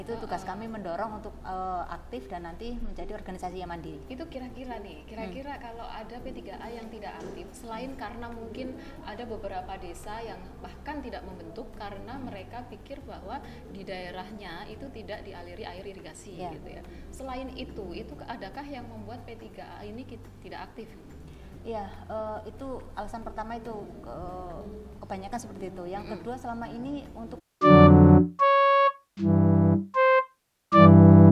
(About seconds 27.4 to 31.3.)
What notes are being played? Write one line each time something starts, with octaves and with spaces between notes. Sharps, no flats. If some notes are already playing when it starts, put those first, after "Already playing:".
F2 D3 F#3 D5
C#5
G2 E3
C5
G2 E3 D5